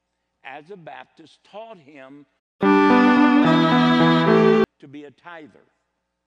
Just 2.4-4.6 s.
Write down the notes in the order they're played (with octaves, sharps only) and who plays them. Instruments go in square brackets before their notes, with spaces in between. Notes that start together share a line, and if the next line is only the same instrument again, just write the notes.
[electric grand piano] G3 [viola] D4
[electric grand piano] B3
B3
[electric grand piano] E3 [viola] E4
[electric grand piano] B3
E3
[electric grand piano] A3 [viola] G4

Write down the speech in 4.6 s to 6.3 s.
to be a tither.